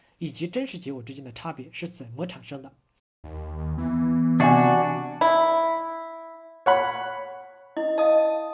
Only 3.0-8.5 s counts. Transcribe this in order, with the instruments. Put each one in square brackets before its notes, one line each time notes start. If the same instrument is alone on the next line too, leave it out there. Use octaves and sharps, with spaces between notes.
[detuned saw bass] D#2
[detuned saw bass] E3 [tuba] B3
[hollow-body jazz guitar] C3 D#5 G#5 [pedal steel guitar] D4 F#4
[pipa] E4
[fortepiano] C#5 F#5 B5
[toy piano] E4 [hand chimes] D#5
[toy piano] D#5 F5 [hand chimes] A5 D#6